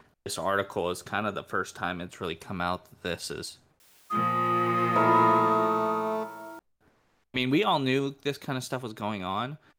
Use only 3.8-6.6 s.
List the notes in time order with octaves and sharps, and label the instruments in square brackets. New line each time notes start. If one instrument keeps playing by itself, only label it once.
[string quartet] A#2 F3 [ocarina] D#6
[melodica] A3 [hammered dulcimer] E4 A#4 C#5